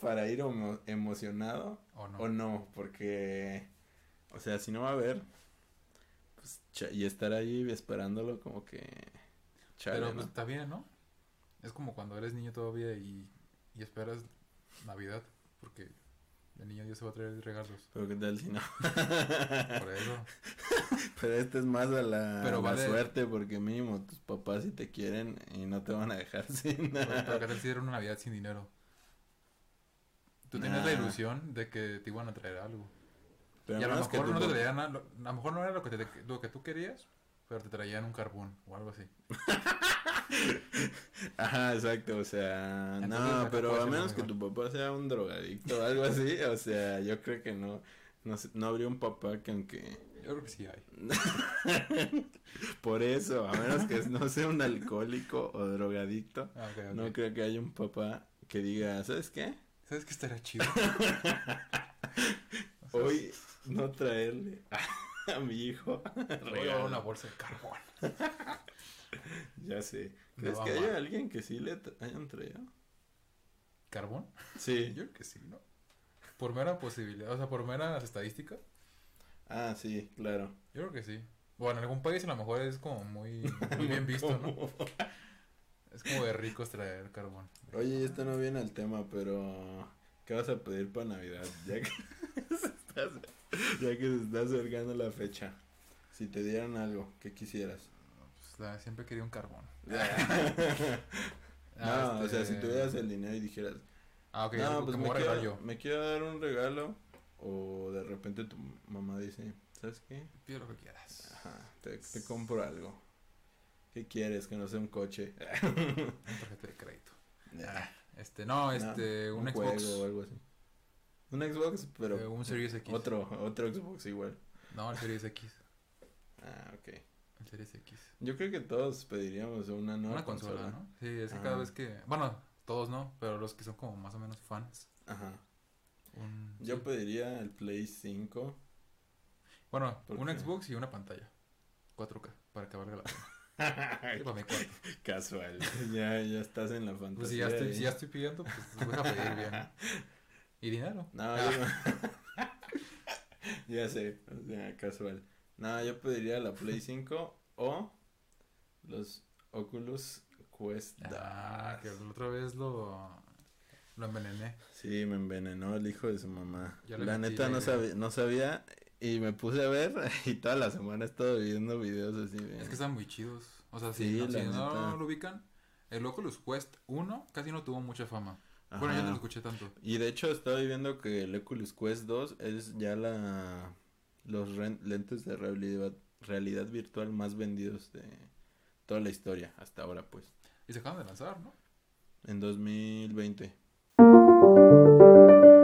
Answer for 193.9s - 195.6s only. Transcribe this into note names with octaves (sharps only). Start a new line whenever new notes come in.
A#3
F4
F4
G3
D4
D3
A4
G3
D4
D5
D4